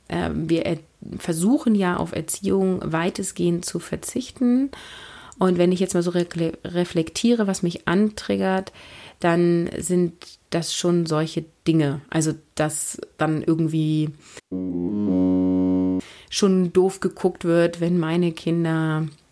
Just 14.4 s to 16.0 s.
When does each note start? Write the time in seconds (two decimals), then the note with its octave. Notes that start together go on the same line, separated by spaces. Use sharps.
14.51 F#2
14.70 F2
14.89 G#2
15.07 F#2